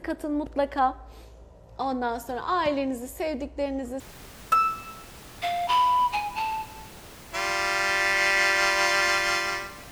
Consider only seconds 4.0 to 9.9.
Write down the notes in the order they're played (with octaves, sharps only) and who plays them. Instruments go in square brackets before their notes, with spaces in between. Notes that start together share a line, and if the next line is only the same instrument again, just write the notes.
[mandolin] E6
[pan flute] F5
B5
G#5
A5
[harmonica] G3 F4